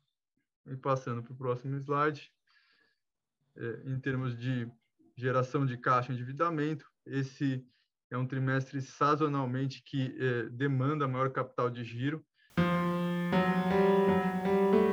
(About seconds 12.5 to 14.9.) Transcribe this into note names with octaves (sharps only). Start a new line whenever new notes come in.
F3
F#3
G3
F#3
G3
A3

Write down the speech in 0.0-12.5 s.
E passando para o próximo slide, é, em termos de geração de caixa e endividamento, esse é um trimestre sazonalmente que é, demanda maior capital de giro.